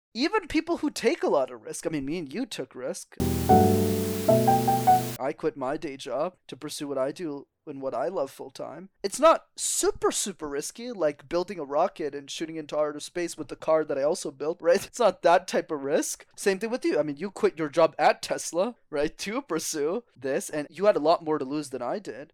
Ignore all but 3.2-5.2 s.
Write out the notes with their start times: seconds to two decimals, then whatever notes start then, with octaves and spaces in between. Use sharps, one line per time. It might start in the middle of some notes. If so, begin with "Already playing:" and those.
Already playing: E2 B2 G3
3.49 G2 F#3 A3 F#5
4.28 B2 A3 E5
4.47 G5
4.67 G5
4.87 F#5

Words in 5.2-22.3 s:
I quit my day job to pursue what I do and what I love full time. It's not super, super risky, like building a rocket and shooting into outer space with the car that I also built, right? It's not that type of risk. Same thing with you. I mean, you quit your job at Tesla, right, to pursue this, and you had a lot more to lose than I did.